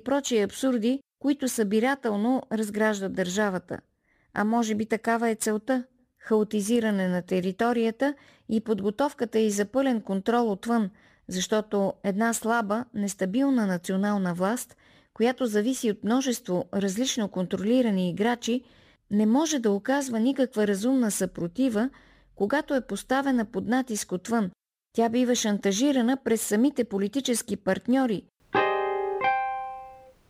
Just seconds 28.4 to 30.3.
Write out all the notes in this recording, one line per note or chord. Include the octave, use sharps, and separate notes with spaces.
G4 G#4 C5 D5 D#5
C5 G5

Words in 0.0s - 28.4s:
прочие абсурди, които събирателно разграждат държавата. А може би такава е целта– хаотизиране на територията и подготовката и за пълен контрол отвън, защото една слаба, нестабилна национална власт, която зависи от множество различно контролирани играчи, не може да оказва никаква разумна съпротива, когато е поставена под натиск отвън. Тя бива шантажирана през самите политически партньори,